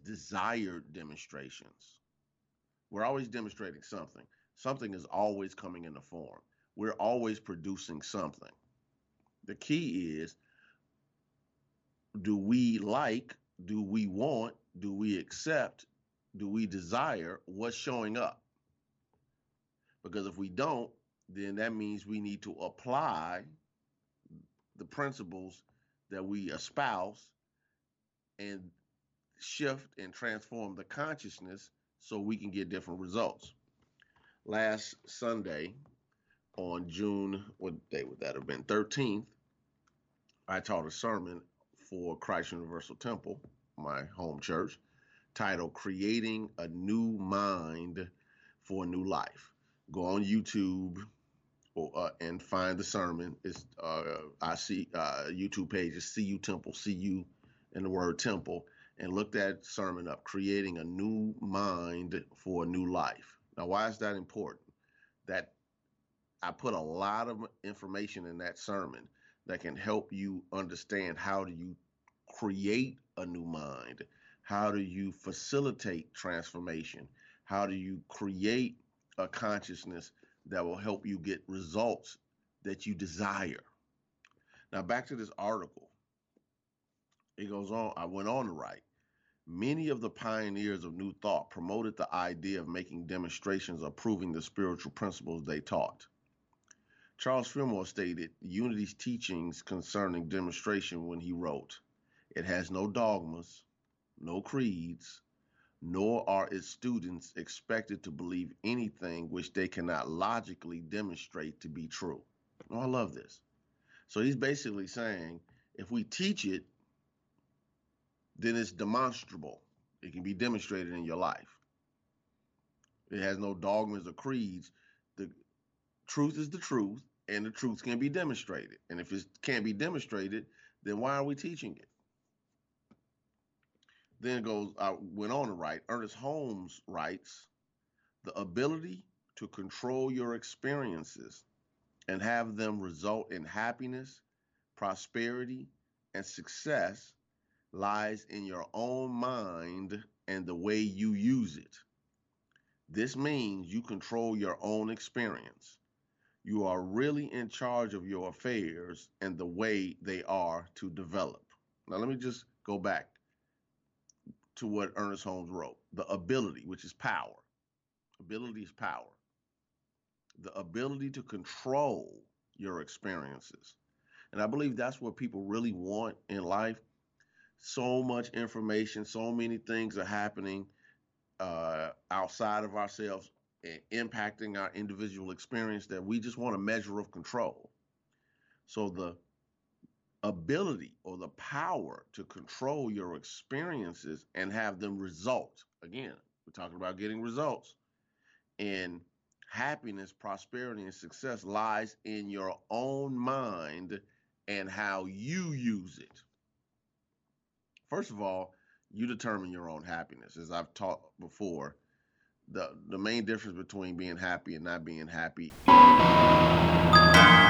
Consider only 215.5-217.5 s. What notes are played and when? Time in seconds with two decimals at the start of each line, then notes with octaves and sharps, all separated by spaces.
215.68 B3 C#4 B5
215.99 E2 F3 D#4
216.93 D#6 G#6
217.14 F#2 A#2 B6 G7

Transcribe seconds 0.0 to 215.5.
desired demonstrations. We're always demonstrating something. Something is always coming in the form. We're always producing something. The key is do we like, do we want, do we accept, do we desire what's showing up? Because if we don't, then that means we need to apply the principles that we espouse and shift and transform the consciousness so we can get different results. Last Sunday, on June, what day would that have been? 13th, I taught a sermon for Christ Universal Temple, my home church, titled Creating a New Mind for a New Life. Go on YouTube, uh, and find the sermon. It's uh, I see uh, YouTube page is CU Temple, CU and the word temple, and look that sermon up, creating a new mind for a new life. Now, why is that important? That I put a lot of information in that sermon that can help you understand how do you create a new mind, how do you facilitate transformation, how do you create a consciousness that will help you get results that you desire. Now, back to this article. It goes on, I went on to write. Many of the pioneers of New Thought promoted the idea of making demonstrations of proving the spiritual principles they taught. Charles Fillmore stated Unity's teachings concerning demonstration when he wrote, It has no dogmas, no creeds, nor are its students expected to believe anything which they cannot logically demonstrate to be true. Oh, I love this. So he's basically saying if we teach it, then it's demonstrable. It can be demonstrated in your life. It has no dogmas or creeds. The truth is the truth. and the truth can be demonstrated. And if it can't be demonstrated, then why are we teaching it? Then goes, I went on to write, Ernest Holmes writes, the ability to control your experiences and have them result in happiness, prosperity, and success lies in your own mind and the way you use it. This means you control your own experience. You are really in charge of your affairs and the way they are to develop. Now, let me just go back to what Ernest Holmes wrote the ability, which is power. Ability is power. The ability to control your experiences. And I believe that's what people really want in life. So much information, so many things are happening uh, outside of ourselves impacting our individual experience that we just want a measure of control. So the ability or the power to control your experiences and have them result. Again, we're talking about getting results. And happiness, prosperity, and success lies in your own mind and how you use it. First of all, you determine your own happiness. As I've taught before, the the main difference between being happy and not being happy